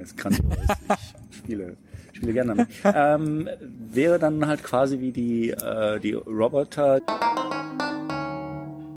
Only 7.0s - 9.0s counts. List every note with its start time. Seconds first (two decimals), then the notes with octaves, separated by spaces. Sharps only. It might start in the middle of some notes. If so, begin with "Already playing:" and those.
Already playing: E4
7.08 A3
7.12 B3
7.22 A#3
7.32 D#3
7.37 C4
7.51 D#3 C#4
7.70 C4
7.80 D4
7.90 D#3
8.09 D2 C#4
8.28 F#3
8.48 D2
8.67 D#3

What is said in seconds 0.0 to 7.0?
ist grandios. ich spiele, spiele gerne damit. Ähm, wäre dann halt quasi wie die, äh, die Roboter,